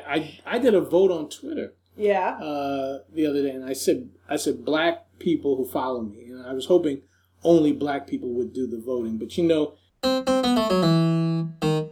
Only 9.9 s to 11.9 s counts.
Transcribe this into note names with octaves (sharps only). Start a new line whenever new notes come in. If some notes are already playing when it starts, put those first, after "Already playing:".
C4
C4
B3
A3
F#3
E3
D#3